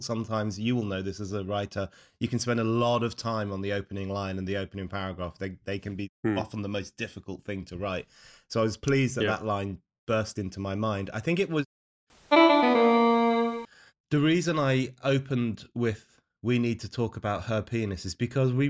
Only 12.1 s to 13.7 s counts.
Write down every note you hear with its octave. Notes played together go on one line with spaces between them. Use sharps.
D4
E4
D4
B3
A#3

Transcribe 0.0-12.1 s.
Sometimes you will know this as a writer. You can spend a lot of time on the opening line and the opening paragraph. They, they can be mm. often the most difficult thing to write. So I was pleased that yeah. that line burst into my mind. I think it was